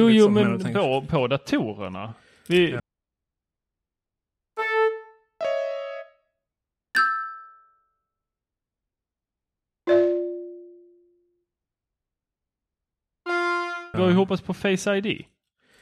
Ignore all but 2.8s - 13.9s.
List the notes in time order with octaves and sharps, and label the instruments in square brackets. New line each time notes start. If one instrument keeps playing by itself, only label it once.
[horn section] A4
[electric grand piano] C#5 D#5 E5
[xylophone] E6 G6 A6
[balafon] F4 D5 E5
[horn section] F4